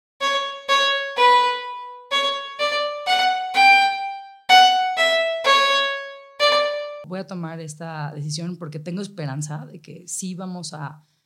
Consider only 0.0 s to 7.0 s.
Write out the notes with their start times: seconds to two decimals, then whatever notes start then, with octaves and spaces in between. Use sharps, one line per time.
0.21 C#5
0.69 C#5
1.17 B4
2.11 C#5
2.60 D5
3.07 F#5
3.54 G5
4.49 F#5
4.97 E5
5.45 C#5
6.40 D5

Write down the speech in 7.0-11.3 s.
voy a tomar esta decisión porque tengo esperanza de que sí vamos a,